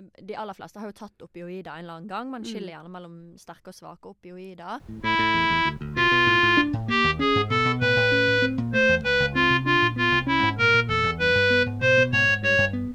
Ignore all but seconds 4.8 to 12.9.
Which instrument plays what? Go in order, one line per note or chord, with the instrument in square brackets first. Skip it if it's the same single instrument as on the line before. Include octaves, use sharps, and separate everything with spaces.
[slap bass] A2
[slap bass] A2 [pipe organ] E4
[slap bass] A2
E2
E2
D2
D2
[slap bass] B2 [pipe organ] F4
[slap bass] B2
A2
A2
D4
A2
[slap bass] A#3 [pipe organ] G4
[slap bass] D#2
[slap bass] C#4 [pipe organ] G#4
[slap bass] G#2
[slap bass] B2 [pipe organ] A4
[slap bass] B2
[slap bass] A2 [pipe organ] B4
[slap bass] A2
C#4
A2
C4
A#2
[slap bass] A3 [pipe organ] C5
[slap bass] E2
[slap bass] C#2 [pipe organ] B4
[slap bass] C#2
[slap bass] C4 [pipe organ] F4
[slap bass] C3
[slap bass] D4 [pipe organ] F4
[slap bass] A#2
[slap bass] B3 [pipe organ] F4
[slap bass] C2
[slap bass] C#4 [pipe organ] E4
[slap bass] G#2
[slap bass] A#2 [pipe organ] A#4
[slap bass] A#2
[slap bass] E2 [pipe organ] A4
[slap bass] E2
[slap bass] G2 [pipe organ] B4
[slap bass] G2
B3
G#2
[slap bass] B2 [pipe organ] C5
[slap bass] B2
[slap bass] G#2 [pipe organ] C#5
[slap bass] G#2
[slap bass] G2 [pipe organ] C#5
[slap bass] G2
B3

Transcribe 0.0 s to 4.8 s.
De aller fleste har jo tatt opioider en eller annen gang. Man Mm. skiller gjerne mellom sterke og svake opioider.